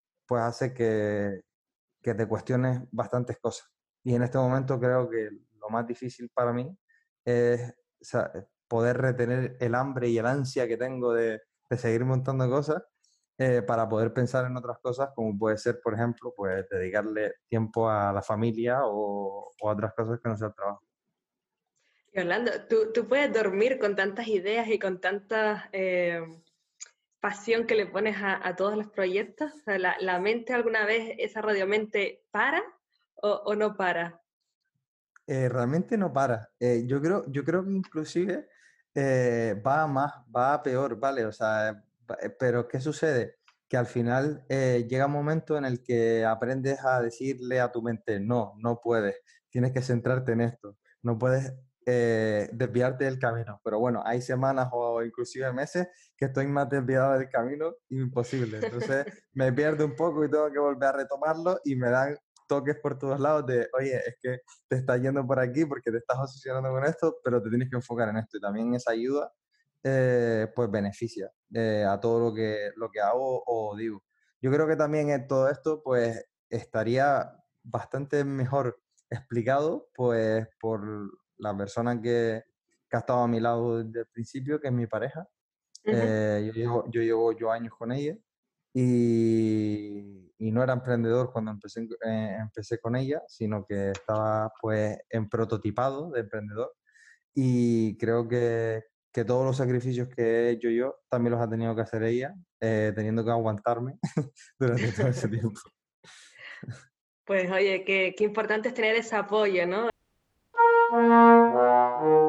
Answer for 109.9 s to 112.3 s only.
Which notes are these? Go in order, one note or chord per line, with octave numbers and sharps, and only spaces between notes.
A#4
A#3
B2
D#3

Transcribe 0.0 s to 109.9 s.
pues hace que, que te cuestiones bastantes cosas. Y en este momento creo que lo más difícil para mí es poder retener el hambre y el ansia que tengo de, seguir montando cosas eh, para poder pensar en otras cosas, como puede ser, por ejemplo, pues dedicarle tiempo a la familia o, a otras cosas que no sea el trabajo. Y Orlando, ¿tú, ¿tú, puedes dormir con tantas ideas y con tanta eh, pasión que le pones a, todos los proyectos? la, mente alguna vez, esa radiomente, para o, no para? Eh, realmente no para. yo, creo, yo creo que inclusive eh, va a más, va a peor, ¿vale? O sea, eh, pero ¿qué sucede? Que al final eh, llega un momento en el que aprendes a decirle a tu mente, no, no puedes, tienes que centrarte en esto, no puedes desviarte del camino. Pero bueno, hay semanas o inclusive meses que estoy más desviado del camino, imposible. Entonces me pierdo un poco y tengo que volver a retomarlo y me dan toques por todos lados de, oye, es que te estás yendo por aquí porque te estás obsesionando con esto, pero te tienes que enfocar en esto. Y también esa ayuda, eh, pues beneficia eh, a todo lo que, lo que hago o digo. Yo creo que también en todo esto, pues estaría bastante mejor explicado, pues por la persona que, que ha estado a mi lado desde el principio, que es mi pareja. Eh, yo, llevo, yo llevo yo años con ella y, no era emprendedor cuando empecé, eh, empecé con ella, sino que estaba pues en prototipado de emprendedor y creo que, que todos los sacrificios que he hecho yo también los ha tenido que hacer ella, eh, teniendo que aguantarme durante todo ese tiempo. Pues oye, qué, qué, importante es tener ese apoyo, ¿no?